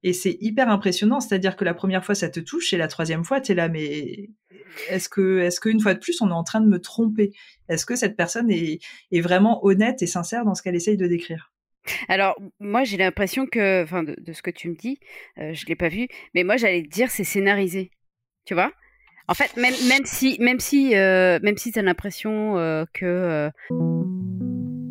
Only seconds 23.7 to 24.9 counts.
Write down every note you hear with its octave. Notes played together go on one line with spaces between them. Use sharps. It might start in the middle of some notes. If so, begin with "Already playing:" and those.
Already playing: E3 B3 B4
E3
F#3
A2
B3
D#3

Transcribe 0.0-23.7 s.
Et c'est hyper impressionnant. C'est-à-dire que la première fois, ça te touche et la troisième fois, tu es là, mais est-ce que, est-ce qu'une fois de plus, on est en train de me tromper? Est-ce que cette personne est, est vraiment honnête et sincère dans ce qu'elle essaye de décrire? Alors, moi, j'ai l'impression que, enfin, de, ce que tu me dis, euh, je l'ai pas vu, mais moi, j'allais te dire, c'est scénarisé. Tu vois? En fait, même, même si, même si, euh, même si t'as l'impression euh, que euh,